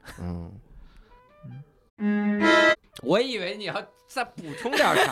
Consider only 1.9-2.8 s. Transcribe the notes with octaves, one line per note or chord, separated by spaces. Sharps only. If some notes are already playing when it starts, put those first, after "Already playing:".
G#3
E4 F4 A4 D#5